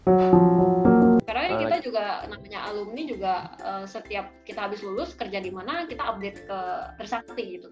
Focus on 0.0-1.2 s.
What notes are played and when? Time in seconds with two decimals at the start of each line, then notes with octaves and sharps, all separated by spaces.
0.07 F#3
0.33 F3
0.58 F#3
0.85 F#3 A#3
1.02 A#3